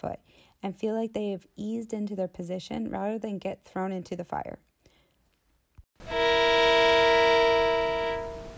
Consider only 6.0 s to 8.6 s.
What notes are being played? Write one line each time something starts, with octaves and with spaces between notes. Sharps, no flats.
E4 A#4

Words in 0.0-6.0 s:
foot and feel like they have eased into their position rather than get thrown into the fire.